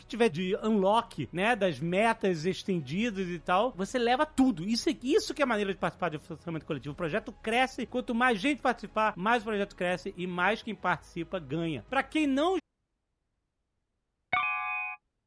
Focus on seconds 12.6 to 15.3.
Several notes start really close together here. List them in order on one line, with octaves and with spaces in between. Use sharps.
F#5 D6 C6 G#5